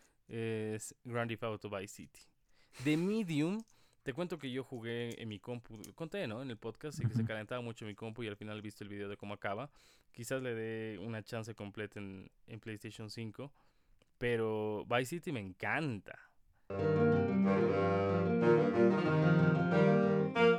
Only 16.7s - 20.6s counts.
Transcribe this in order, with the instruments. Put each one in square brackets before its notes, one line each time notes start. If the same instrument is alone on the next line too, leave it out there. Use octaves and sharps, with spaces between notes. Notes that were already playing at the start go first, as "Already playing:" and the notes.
Already playing: [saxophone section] G2
[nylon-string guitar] D#3
A#3
C3
G3
[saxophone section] G2 [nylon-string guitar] D#3
[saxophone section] A#2
[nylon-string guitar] C4
[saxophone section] G2
[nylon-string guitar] F3
D#4
F3
A#3
[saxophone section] A#2 [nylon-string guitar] D#3
[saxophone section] G2 [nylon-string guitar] A#3
[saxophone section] A#2 [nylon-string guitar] G3
[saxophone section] D#3 [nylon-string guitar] D#4
[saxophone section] F3
[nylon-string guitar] C3 [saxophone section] D#3
[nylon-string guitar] F3
C3
F3
[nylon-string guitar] D#3 [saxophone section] G3
[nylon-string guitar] A#3
D#3
C4
[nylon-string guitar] F3 [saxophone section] A#3